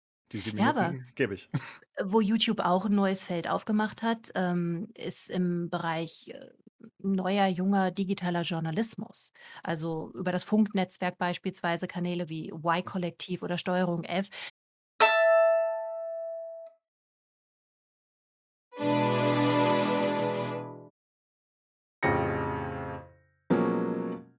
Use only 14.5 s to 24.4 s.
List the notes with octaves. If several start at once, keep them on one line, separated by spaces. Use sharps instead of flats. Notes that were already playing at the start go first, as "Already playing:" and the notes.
E5 A5 E6
B2 E3 G#3 D4 B4
A1 F2 C#3 G5 A#6 C#7
B2 F3 F#3 G#3 A#3 C#4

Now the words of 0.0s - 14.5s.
Die sieben ja, Minuten gebe ich. Wo YouTube auch ein neues Feld aufgemacht hat, ähm, ist im Bereich äh, neuer, junger digitaler Journalismus. Also über das Funknetzwerk beispielsweise Kanäle wie Y-Kollektiv oder Steuerung F.